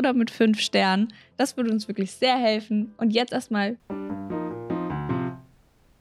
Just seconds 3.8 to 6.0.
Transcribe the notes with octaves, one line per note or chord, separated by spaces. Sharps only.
G3 D4
G2
F3 A#3 D#4
A#2
F3 C4 D#4
D2
C3 F3